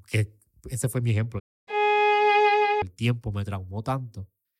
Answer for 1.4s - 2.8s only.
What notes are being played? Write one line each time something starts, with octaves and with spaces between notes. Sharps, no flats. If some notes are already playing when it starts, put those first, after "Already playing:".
G#4